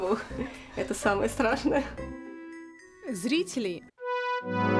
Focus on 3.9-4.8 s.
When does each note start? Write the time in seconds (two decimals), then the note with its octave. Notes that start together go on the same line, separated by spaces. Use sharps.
4.00 B4
4.43 G#2 F#3 B3 B4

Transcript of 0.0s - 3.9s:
бог. Это самое страшное. Зрителей,